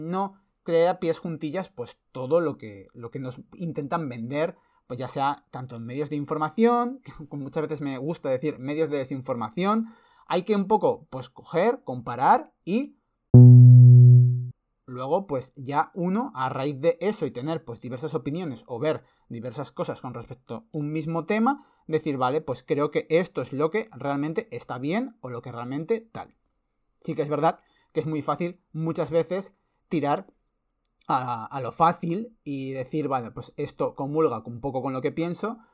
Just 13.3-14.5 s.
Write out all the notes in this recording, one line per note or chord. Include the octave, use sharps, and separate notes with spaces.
B2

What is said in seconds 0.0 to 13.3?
no creer a pies juntillas pues todo lo que, lo que nos intentan vender, pues ya sea tanto en medios de información, como muchas veces me gusta decir medios de desinformación, hay que un poco pues coger, comparar y